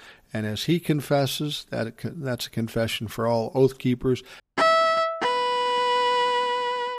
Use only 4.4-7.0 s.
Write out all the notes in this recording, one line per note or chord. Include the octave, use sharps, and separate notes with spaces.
E5
B4